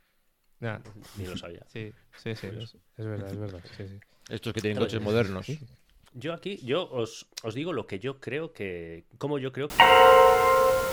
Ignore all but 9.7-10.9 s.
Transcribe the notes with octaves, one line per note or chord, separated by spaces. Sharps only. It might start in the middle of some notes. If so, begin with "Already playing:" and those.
A4 A#4 C5 F#5 A#5